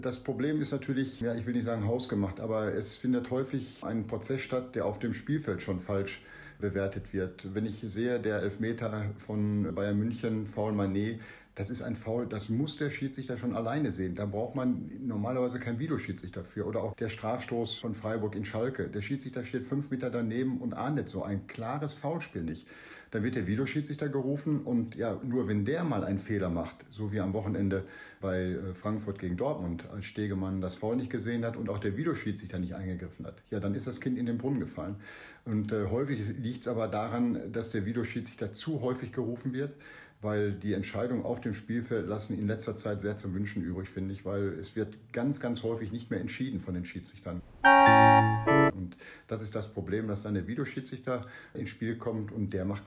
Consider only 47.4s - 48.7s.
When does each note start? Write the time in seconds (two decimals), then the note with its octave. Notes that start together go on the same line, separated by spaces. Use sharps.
47.65 C#4 G5 A#5 G6
47.86 A2 G#5 A6
48.47 C#3 E4 A4 D5 E5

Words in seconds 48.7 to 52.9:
Und das ist das Problem, dass dann der Videoschiedsrichter ins Spiel kommt und der macht